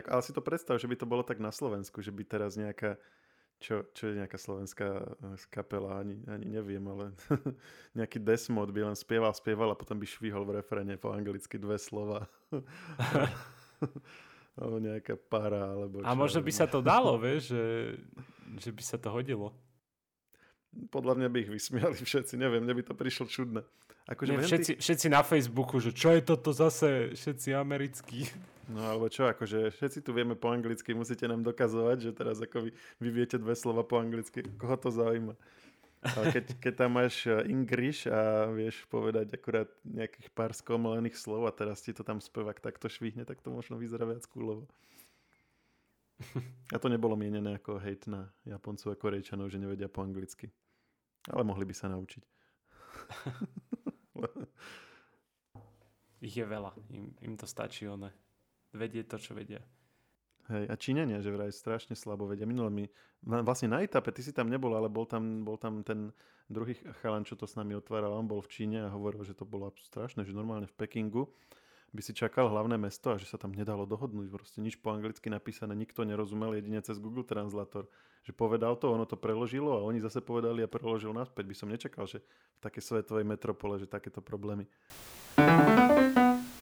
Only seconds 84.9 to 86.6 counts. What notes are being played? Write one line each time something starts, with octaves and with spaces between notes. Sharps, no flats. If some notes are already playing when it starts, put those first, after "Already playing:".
D3
E3
D3
A3
B3
D4
C4
B3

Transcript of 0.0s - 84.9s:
Ale si to predstav, že by to bolo tak na Slovensku, že by teraz nejaká čo, čo je nejaká slovenská eh, kapela, ani, ani neviem, ale nejaký desmod by len spieval, spieval a potom by švihol v refrene po anglicky dve slova. alebo nejaká para, alebo čo. A možno by sa to dalo, vieš, že, že by sa to hodilo. Podľa mňa by ich vysmiali všetci, neviem, mne by to prišlo čudné. Akože Nie, všetci, tých... všetci na Facebooku, že čo je toto zase, všetci americkí. No alebo čo, akože všetci tu vieme po anglicky, musíte nám dokazovať, že teraz ako vy, vy viete dve slova po anglicky, koho to zaujíma. Ale keď, keď tam máš English a vieš povedať akurát nejakých pár skomelených slov a teraz ti to tam spevák takto švihne, tak to možno vyzerá viac kúlovo. A to nebolo mienené ako hejt na Japoncov a Korejčanov, že nevedia po anglicky. Ale mohli by sa naučiť. Ich je veľa. Im, im to stačí one. Vedie to, čo vedia. Hej, a Číňania, že vraj strašne slabo vedia. Minule mi, vlastne na etape, ty si tam nebol, ale bol tam, bol tam ten druhý chalan, čo to s nami otváral, on bol v Číne a hovoril, že to bolo strašné, že normálne v Pekingu by si čakal hlavné mesto a že sa tam nedalo dohodnúť. Proste nič po anglicky napísané, nikto nerozumel jedine cez Google Translator. Že povedal to, ono to preložilo a oni zase povedali a preložil naspäť. By som nečakal, že v takej svetovej metropole, že takéto problémy